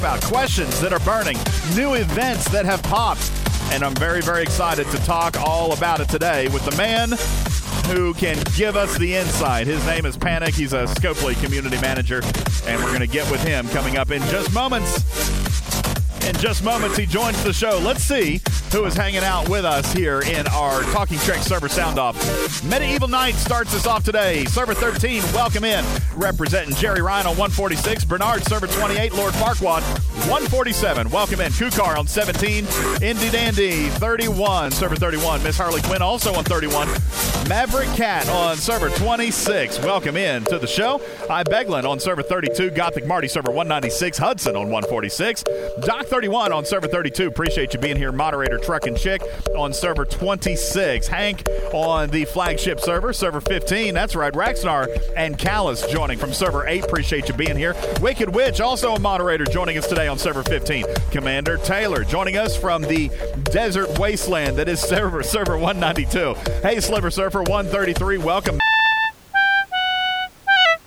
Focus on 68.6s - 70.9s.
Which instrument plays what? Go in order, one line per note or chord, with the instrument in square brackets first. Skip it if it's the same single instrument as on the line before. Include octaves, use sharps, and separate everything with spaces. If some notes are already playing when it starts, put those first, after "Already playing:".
Already playing: [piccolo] A5
G5
F#5
G5
F#5
E5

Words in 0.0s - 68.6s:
about, questions that are burning, new events that have popped, and I'm very very excited to talk all about it today with the man who can give us the insight. His name is Panic. He's a Scopely community manager, and we're going to get with him coming up in just moments. In just moments, he joins the show. Let's see who is hanging out with us here in our Talking Trek server sound off. Medieval Knight starts us off today. Server 13, welcome in. Representing Jerry Ryan on 146, Bernard, server 28, Lord Farquaad, 147. Welcome in. Kukar on 17, Indy Dandy, 31, server 31. Miss Harley Quinn also on 31. Maverick Cat on server 26. Welcome in to the show. I Beglin on server 32. Gothic Marty server 196. Hudson on 146. Doc 31 on server 32. Appreciate you being here. Moderator Truck and Chick on server 26. Hank on the flagship server, server 15. That's right. Raxnar and Callus joining from server 8. Appreciate you being here. Wicked Witch, also a moderator, joining us today on server 15. Commander Taylor joining us from the desert wasteland that is server server 192. Hey, Sliver Surfer 133. Welcome